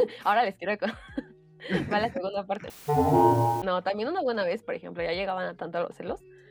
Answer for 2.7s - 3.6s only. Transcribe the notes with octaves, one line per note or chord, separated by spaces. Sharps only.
D3
F2
F#2
A#2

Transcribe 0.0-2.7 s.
Ahora les quiero contar. Va la segunda parte.